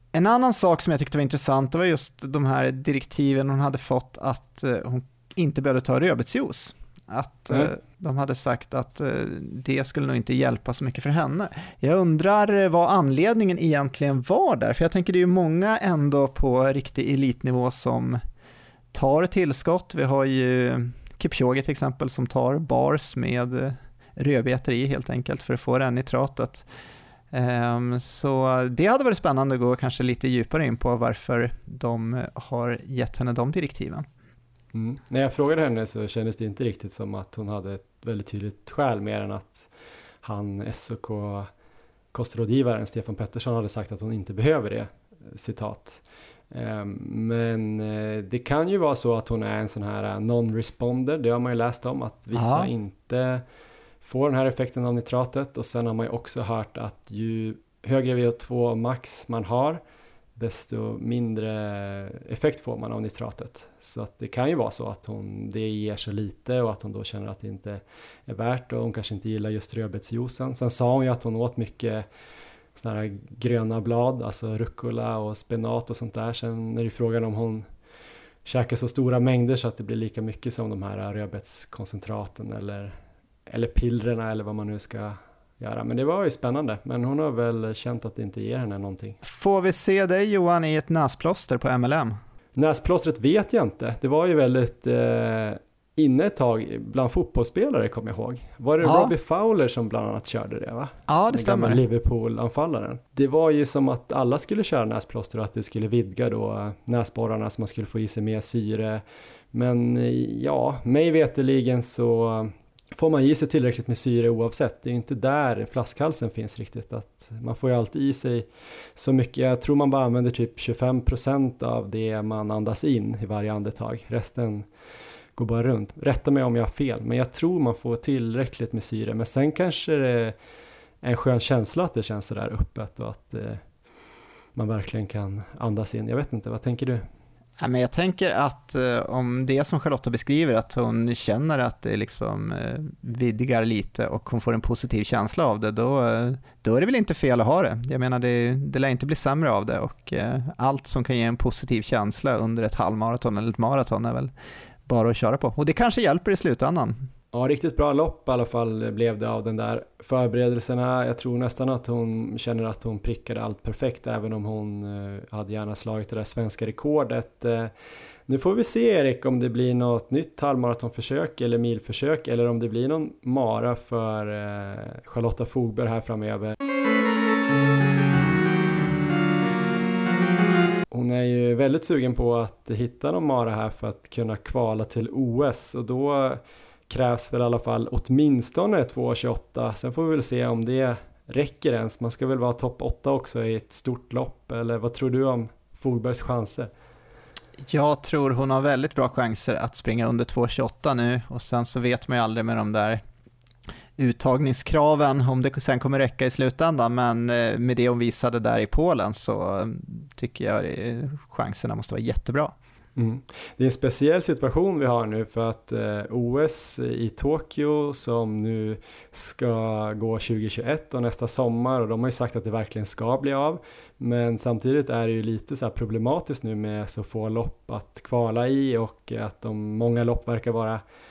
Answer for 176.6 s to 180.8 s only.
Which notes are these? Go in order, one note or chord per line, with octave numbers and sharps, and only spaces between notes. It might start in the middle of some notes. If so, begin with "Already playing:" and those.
Already playing: C#4
C5
A3 B4
A#4
C#4 A#4
A4
C#3 A4
A4
F#3 G#4
G4
D#2 F#4
F#3 G4
D3
F#3 F4
A#3
F#3
F3 F#4
G4
G#3 F#4
F4